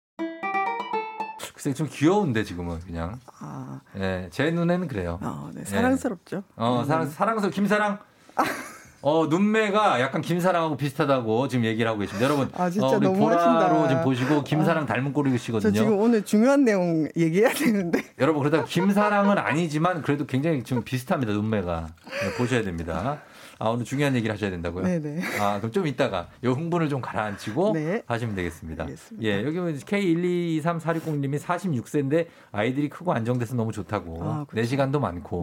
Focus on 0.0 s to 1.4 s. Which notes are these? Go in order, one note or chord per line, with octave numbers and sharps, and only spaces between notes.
E4
G4
G4
A#4
B5
A4
A5